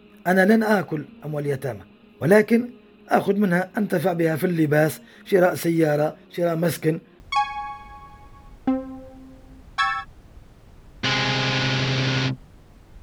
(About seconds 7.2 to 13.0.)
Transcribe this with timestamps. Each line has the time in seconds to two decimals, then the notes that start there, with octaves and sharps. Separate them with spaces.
7.32 G#5 C#6
8.67 C4
9.78 G5 C#6 E6 G#6 A6
11.05 C2 G#3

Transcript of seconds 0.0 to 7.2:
أنا لن آكل أموال اليتامى ولكن أخذ منها أنتفع بها في اللباس شراء سيارة شراء مسكن.